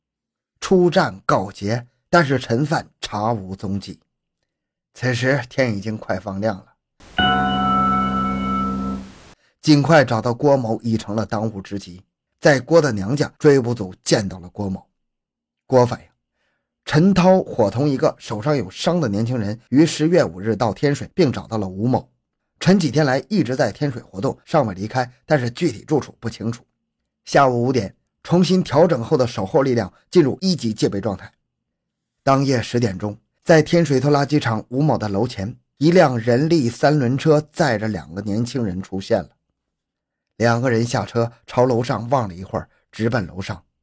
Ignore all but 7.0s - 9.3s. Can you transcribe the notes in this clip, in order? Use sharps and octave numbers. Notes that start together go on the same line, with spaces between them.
C2 F#2 C#3 F#5 E6